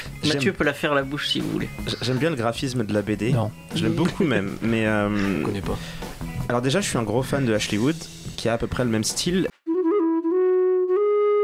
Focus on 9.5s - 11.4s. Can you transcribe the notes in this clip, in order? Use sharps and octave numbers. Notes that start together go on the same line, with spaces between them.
E4
F#4
E4
G#4
E4
E4
F#4
F#4
G#4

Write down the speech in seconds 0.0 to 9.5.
Mathieu peut la faire à la bouche si vous voulez. j'aime bien le graphisme de la BD. Non. Je l'aime beaucoup même. Mais euh, Je connais pas. alors déjà, je suis un gros fan de Ashley Wood, qui a à peu près le même style.